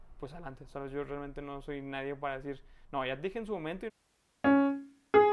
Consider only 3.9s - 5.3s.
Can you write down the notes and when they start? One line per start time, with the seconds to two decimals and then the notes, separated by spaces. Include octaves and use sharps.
4.44 C#4
5.14 G#4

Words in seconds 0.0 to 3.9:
pues adelante, ¿sabes? Yo realmente no soy nadie para decir, no, ya te dije en su momento y